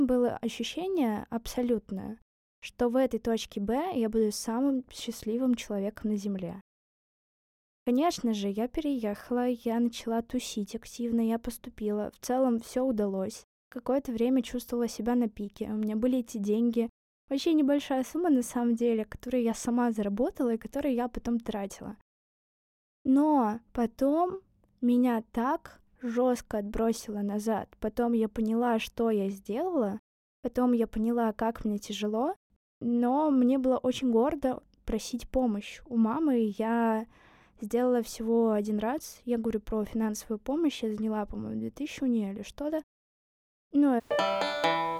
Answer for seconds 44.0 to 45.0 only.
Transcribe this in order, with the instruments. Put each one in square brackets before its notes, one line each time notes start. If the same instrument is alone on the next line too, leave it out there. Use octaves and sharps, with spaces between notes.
[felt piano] D5
[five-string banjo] G3 [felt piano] E5
[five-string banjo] D4
E3